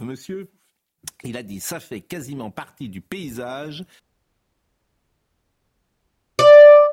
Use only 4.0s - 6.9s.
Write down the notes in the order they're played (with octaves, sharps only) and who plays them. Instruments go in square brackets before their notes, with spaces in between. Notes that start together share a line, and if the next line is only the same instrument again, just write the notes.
[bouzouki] D5